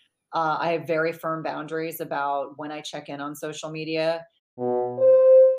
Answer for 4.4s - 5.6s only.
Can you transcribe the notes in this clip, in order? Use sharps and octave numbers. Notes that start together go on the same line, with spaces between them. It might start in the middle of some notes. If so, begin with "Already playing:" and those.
B2
C5